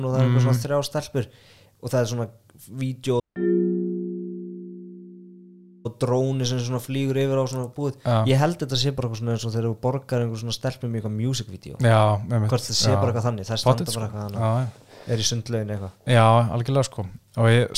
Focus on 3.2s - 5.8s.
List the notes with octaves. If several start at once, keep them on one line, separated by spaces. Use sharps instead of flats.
F#3 B3 F4 G#4